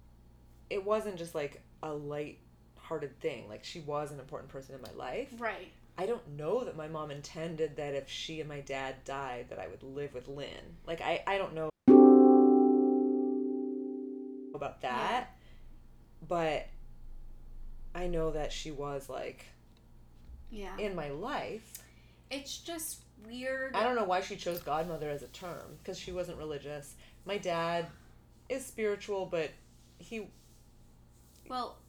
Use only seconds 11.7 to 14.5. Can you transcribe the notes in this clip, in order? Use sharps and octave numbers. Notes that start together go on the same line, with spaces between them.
C4 D4 F#4 G4 A4